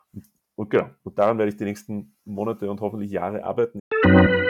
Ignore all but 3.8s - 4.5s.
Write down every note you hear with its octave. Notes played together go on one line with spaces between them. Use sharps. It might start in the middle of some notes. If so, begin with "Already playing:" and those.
A4
F#2 F#3 C4 D#4 B4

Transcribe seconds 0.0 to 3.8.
Und, und genau, und daran werde ich die nächsten Monate und hoffentlich Jahre arbeiten.